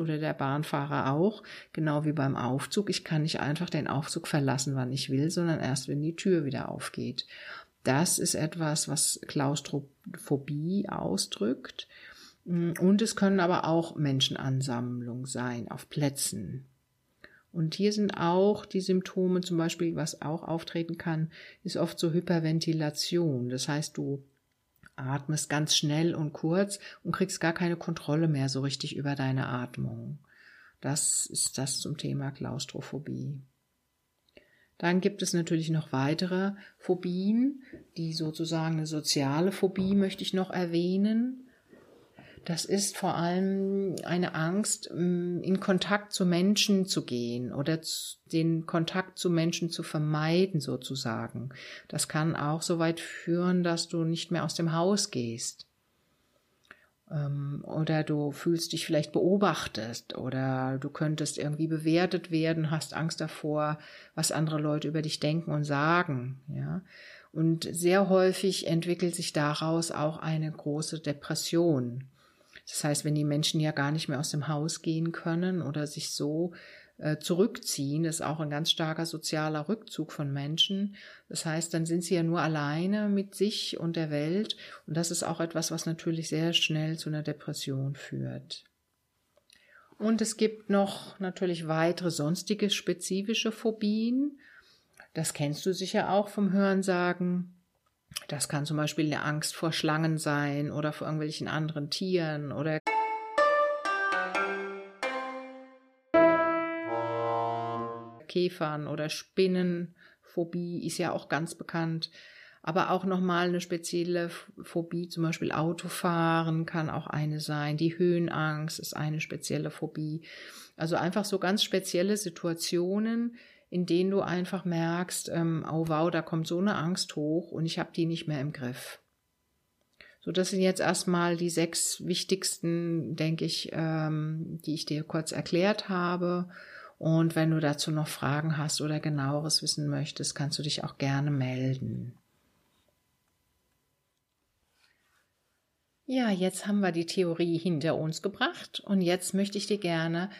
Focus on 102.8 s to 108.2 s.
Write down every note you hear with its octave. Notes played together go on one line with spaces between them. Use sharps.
A4
D5
G4
F#3
G3
C4
E4
A#2